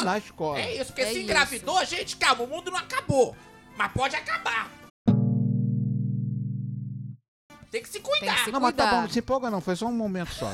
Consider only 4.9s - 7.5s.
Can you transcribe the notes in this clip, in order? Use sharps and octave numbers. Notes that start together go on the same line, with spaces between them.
A#2 C#3 G3 A#3